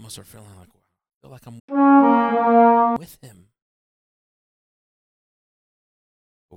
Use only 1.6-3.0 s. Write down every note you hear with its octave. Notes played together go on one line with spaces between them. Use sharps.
C#4
A#3
A#3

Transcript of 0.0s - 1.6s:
must start feeling like, wow, I feel like I'm